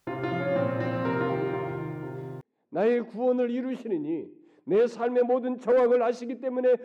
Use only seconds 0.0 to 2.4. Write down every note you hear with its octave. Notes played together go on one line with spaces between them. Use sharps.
C3 F4
F4
F3
C#4
A#2 C4
F3 C4
C3 A#4
F4
D#3 G4
C3 F4
D#3
C3